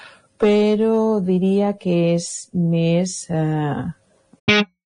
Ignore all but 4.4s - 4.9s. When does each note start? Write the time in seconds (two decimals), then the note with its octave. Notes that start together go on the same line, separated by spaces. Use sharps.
4.49 G#3